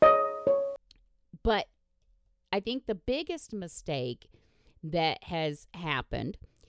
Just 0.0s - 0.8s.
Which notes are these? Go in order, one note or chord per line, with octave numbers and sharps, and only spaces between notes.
C#5 D#5
C#5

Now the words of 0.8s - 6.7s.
But I think the biggest mistake that has happened,